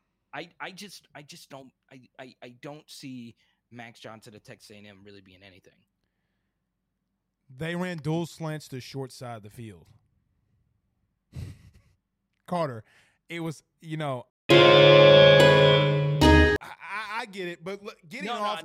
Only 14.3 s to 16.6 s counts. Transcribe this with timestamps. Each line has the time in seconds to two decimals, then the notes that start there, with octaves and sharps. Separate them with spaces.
14.50 D3 F4 G#4 C5 C#5
15.40 B4
16.21 D#2 D#4 G#4 D#5